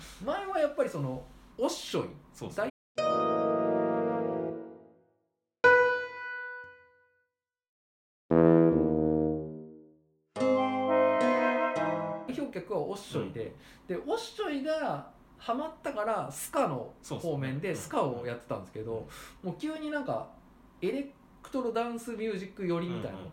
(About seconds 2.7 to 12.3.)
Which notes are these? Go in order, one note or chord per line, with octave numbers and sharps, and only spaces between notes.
F#2 A2 E3 A#3 D#5
B4
E2
D#2
G#2 C4
G5 C6
D#4 C5 E5
B3 F4
G#2 E3